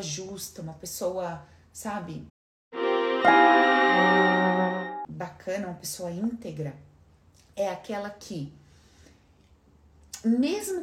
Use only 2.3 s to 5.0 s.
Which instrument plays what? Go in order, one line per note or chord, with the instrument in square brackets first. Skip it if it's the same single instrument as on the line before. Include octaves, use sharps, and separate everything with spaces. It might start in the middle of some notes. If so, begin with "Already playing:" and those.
[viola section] C4 G4 [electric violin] F4 A#4
[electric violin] D#4 A#6 [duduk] E4 [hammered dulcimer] F5 G#5
[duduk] F#3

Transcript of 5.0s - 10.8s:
bacana, uma pessoa íntegra, é aquela que, mesmo